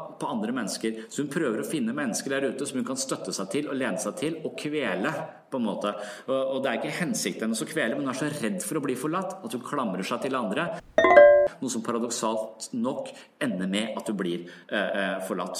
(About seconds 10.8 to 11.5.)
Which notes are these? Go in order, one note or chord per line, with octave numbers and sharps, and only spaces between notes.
E5
F#4
F5
D5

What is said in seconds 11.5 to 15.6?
Noe som paradoksalt nok ender med at hun blir eh, eh forlatt.